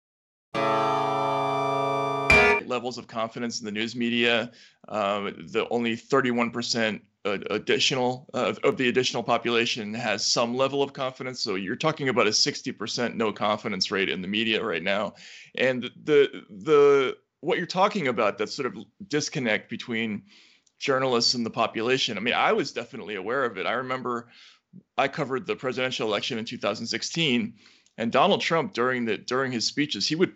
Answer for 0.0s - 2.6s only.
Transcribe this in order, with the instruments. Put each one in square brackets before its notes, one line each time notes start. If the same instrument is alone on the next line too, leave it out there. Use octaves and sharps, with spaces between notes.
[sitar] A2 [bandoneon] C#3 D6
[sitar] G#3 A#3 B3 [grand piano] D7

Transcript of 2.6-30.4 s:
levels of confidence in the news media. Uh, the only 31 percent additional of the additional population has some level of confidence. So you're talking about a 60% no confidence rate in the media right now, and the the what you're talking about that sort of disconnect between journalists and the population. I mean, I was definitely aware of it. I remember I covered the presidential election in 2016 and Donald Trump, during the during his speeches, he would